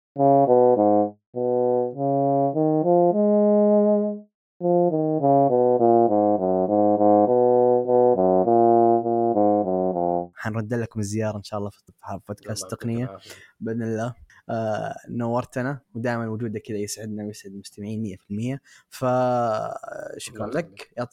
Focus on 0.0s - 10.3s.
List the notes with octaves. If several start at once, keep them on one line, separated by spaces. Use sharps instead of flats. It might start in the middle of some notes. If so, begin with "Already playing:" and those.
C#3
B2
G#2
B2
C#3
D#3
F3
G#3
F3
D#3
C#3
B2
A#2
G#2
F#2
G#2
G#2
B2
B2
F#2
A#2
A#2
G#2
F#2
F2